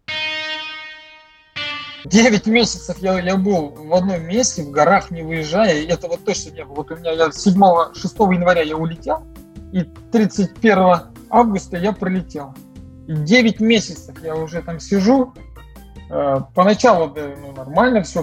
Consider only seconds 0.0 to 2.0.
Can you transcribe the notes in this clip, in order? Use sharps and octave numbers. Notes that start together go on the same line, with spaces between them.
D#4
D4